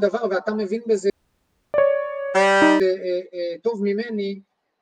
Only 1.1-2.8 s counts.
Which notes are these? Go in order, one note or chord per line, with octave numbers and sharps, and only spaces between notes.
C#5 D5
G3
D#4